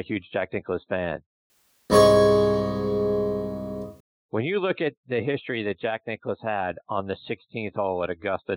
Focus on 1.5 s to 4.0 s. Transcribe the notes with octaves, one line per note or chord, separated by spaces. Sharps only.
C2 G#2 G#3 G#4 C#5 C#6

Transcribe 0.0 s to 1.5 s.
huge Jack Nicklaus fan.